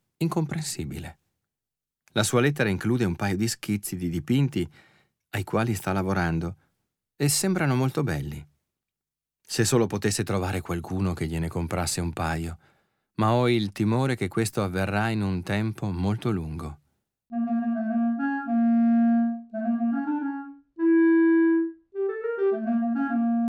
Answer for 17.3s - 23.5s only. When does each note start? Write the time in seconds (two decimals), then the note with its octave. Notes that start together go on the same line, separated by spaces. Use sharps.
17.32 A#3
17.46 A#3
17.61 A#3
17.75 A3
17.89 A#3
18.18 C#4
18.47 A#3
19.53 A3
19.63 A#3
19.77 A#3
19.92 C#4
20.06 D4
20.20 C#4
20.79 E4
21.94 G4
22.08 A4
22.23 A#4
22.38 G4
22.52 A3
22.66 A#3
22.81 A#3
22.95 C#4
23.09 A#3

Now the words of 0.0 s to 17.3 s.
incomprensibile. La sua lettera include un paio di schizzi di dipinti ai quali sta lavorando e sembrano molto belli. Se solo potesse trovare qualcuno che gliene comprasse un paio, ma ho il timore che questo avverrà in un tempo molto lungo.